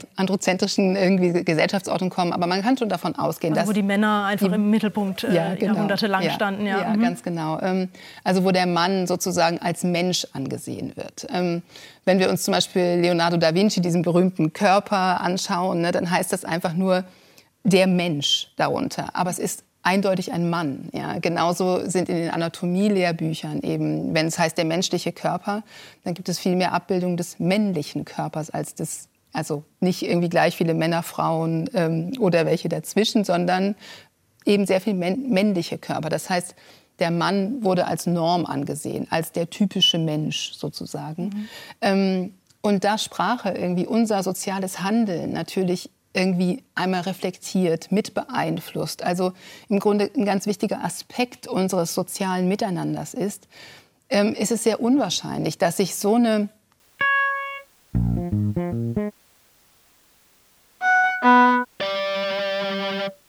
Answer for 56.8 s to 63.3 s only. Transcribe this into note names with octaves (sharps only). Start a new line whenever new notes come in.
C#5
A#1
F3
G#2
F3
A#2
G#3
F#5
B3
G3 D5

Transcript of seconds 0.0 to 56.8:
androzentrischen irgendwie Gesellschaftsordnung kommen. Aber man kann schon davon ausgehen, also dass wo die Männer einfach die, im Mittelpunkt äh, ja, genau. jahrhundertelang ja, standen. Ja, ja mhm. ganz genau. Ähm, also wo der Mann sozusagen als Mensch angesehen wird. Ähm, wenn wir uns zum Beispiel Leonardo da Vinci diesen berühmten Körper anschauen, ne, dann heißt das einfach nur der Mensch darunter. Aber es ist eindeutig ein Mann. Ja, genauso sind in den Anatomie-Lehrbüchern eben, wenn es heißt der menschliche Körper, dann gibt es viel mehr Abbildung des männlichen Körpers als des, also nicht irgendwie gleich viele Männer, Frauen ähm, oder welche dazwischen, sondern eben sehr viel männliche Körper. Das heißt, der Mann wurde als Norm angesehen, als der typische Mensch sozusagen. Mhm. Ähm, und da Sprache irgendwie unser soziales Handeln natürlich irgendwie einmal reflektiert, mit beeinflusst, also im Grunde ein ganz wichtiger Aspekt unseres sozialen Miteinanders ist, ähm, ist es sehr unwahrscheinlich, dass sich so eine